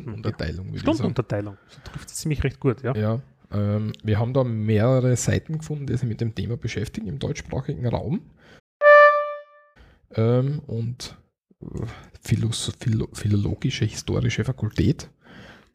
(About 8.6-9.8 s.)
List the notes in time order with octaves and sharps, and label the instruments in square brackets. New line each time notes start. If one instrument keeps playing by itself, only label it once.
[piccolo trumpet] D5